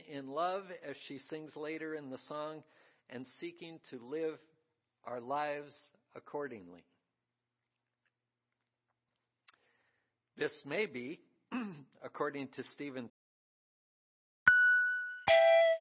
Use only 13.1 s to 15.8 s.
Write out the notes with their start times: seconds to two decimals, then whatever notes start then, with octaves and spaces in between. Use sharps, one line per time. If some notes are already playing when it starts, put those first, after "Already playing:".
14.48 F#6
15.28 E5 G5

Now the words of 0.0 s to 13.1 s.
in love, as she sings later in the song, and seeking to live our lives accordingly. This may be, according to Stephen